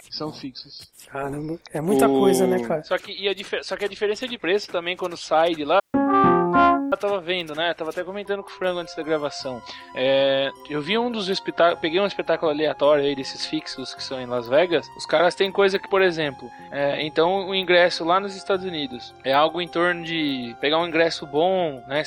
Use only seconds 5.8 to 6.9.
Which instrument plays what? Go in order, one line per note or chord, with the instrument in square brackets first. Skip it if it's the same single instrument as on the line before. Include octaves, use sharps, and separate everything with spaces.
[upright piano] C#4
[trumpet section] G4
[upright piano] F3
[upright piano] C#4 [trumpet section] F4